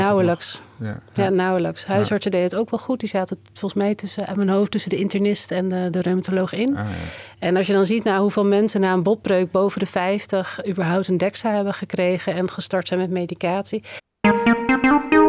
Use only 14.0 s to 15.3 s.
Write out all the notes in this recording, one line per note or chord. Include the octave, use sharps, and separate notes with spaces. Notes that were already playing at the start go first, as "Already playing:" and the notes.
G#3 A#4
A#3
C4
C4
D4
D#4 G#4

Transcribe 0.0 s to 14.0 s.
Nee, nauwelijks. Ja. ja. nauwelijks. Huisartsen deden het ook wel goed. Die zaten volgens mij tussen, uit mijn hoofd tussen de internist en de, de reumatoloog in. Ah, en als je dan ziet nou, hoeveel mensen na een botbreuk boven de 50 überhaupt een DEXA hebben gekregen en gestart zijn met medicatie,